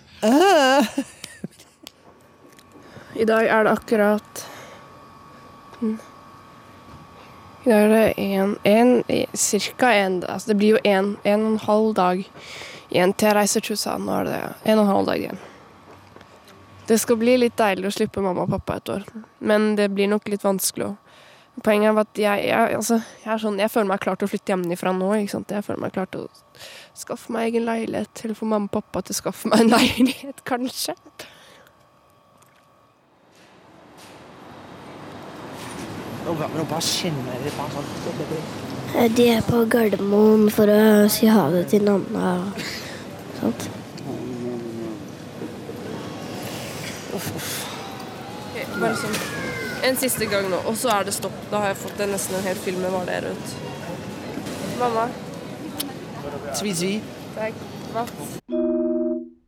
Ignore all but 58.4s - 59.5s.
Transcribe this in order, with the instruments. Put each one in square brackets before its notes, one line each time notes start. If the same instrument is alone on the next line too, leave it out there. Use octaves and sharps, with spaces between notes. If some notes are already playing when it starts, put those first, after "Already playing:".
[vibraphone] B3 E4 F4 D#5